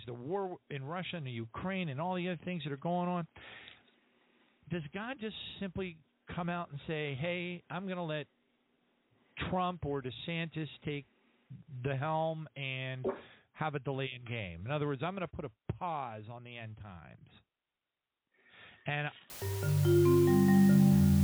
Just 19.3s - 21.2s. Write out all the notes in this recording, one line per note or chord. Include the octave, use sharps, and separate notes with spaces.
G2
D3
F4
C4
G3
G3
D3
F2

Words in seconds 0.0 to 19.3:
the war in russia and the ukraine and all the other things that are going on does god just simply come out and say hey i'm going to let trump or desantis take the helm and have a delay in game in other words i'm going to put a pause on the end times and